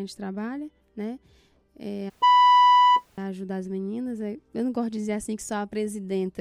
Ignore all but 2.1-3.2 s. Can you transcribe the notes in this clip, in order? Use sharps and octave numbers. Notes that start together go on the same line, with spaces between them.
B5